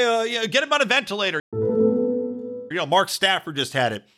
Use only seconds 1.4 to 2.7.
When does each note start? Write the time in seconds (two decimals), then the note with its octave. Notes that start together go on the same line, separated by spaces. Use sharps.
1.53 A2 A4
1.62 B4
1.69 A3 A4
1.79 F#3 B3 C4 B4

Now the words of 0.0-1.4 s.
Uh, you know, get him on a ventilator.